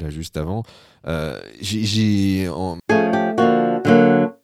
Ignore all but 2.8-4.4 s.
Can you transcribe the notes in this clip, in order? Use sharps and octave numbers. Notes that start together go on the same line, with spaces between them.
F3 A3 C#4 G#4
G4
D3 F3 A#3 F#4
D3 F#3 A#3